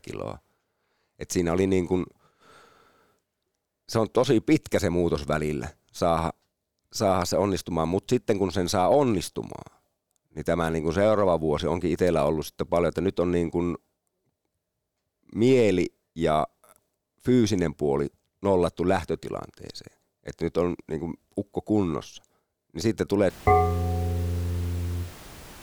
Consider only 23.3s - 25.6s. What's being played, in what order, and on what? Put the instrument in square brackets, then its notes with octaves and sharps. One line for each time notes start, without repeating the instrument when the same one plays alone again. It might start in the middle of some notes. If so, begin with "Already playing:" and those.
[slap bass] F2 [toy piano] G4 G#4 F#5